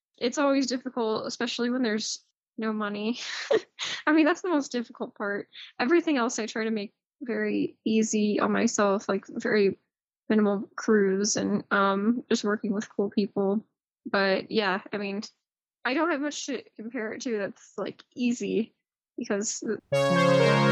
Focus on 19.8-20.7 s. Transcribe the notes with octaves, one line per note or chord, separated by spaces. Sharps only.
C#3 C#5
F3
C5
C#3
A#4
G#3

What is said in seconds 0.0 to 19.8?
it's always difficult, especially when there's no money. I mean, that's the most difficult part. Everything else I try to make very easy on myself, like very minimal crews and um, just working with cool people. But yeah, I mean, I don't have much to compare it to that's like easy because